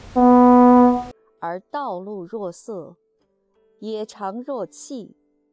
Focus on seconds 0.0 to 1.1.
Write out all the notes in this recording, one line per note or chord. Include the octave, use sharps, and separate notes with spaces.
B3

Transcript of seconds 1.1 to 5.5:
而道路若塞，野常若弃，